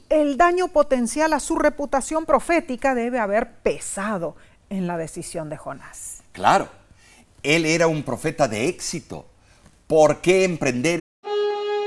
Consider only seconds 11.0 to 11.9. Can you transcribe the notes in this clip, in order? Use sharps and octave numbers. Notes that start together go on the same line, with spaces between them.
G#4
G#4